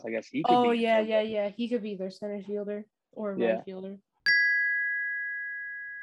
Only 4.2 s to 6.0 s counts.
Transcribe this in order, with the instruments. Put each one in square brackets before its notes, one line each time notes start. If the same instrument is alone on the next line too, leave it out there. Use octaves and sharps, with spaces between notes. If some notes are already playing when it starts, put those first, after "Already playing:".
[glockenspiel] G#6 B6